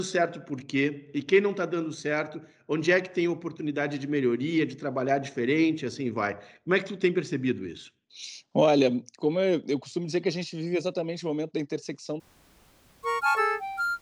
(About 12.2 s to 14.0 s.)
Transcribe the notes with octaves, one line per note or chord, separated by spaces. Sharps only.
A#4 C#6
G#5 A5 C#6 F6
G#4 A4 E6
G5
F6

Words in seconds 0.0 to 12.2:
certo por quê? E quem não está dando certo, onde é que tem oportunidade de melhoria, de trabalhar diferente, assim vai? Como é que tu tem percebido isso? Olha, como eu, eu, costumo dizer que a gente vive exatamente o momento da intersecção